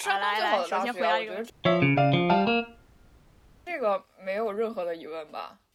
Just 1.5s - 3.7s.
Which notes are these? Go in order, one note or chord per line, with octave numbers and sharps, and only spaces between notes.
F3 C#5 E5
C#3
C#3 D5 F5
F3
G3 F5 A5
A#3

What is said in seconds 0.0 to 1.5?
山东最好的大学啊，我觉得回答这个问题。